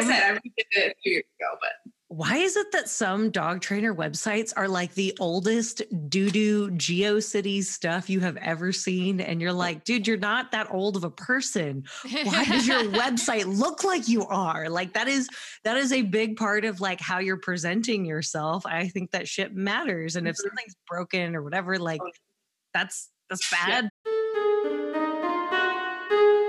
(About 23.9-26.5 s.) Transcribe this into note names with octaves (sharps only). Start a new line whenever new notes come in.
A4
G#4
D4
D#4
F4
F#4
G#4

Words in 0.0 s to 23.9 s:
I said, I redid it a few years ago, but why is it that some dog trainer websites are like the oldest doo doo GeoCities stuff you have ever seen? And you're like, dude, you're not that old of a person. Why does your website look like you are? Like that is that is a big part of like how you're presenting yourself. I think that shit matters. And if Mhm. something's broken or whatever, like that's that's bad.